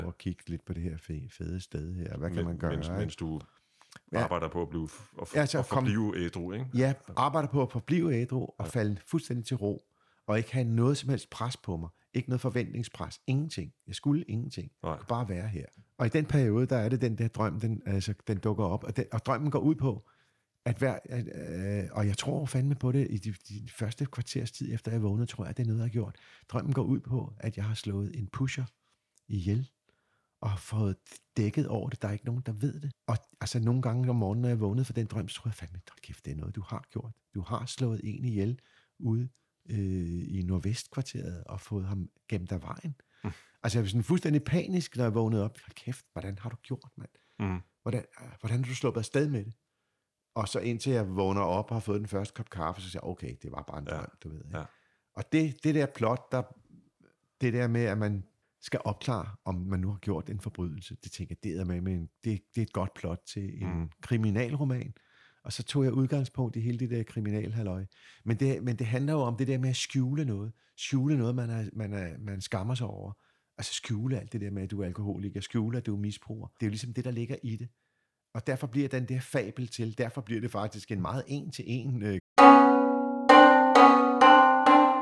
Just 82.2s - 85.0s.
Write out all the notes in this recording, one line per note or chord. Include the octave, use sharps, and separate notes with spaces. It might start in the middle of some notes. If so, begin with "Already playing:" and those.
B3 C#4
C4 D4
B3 C#4
C4 D4
C4 D4